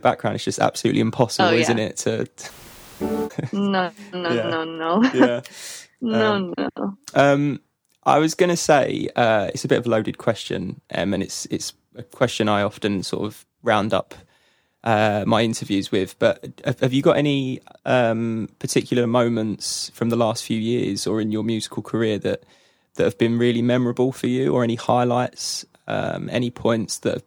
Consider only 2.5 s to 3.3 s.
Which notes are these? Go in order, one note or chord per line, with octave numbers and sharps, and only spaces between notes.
F#3 A3 D4 F#4 A4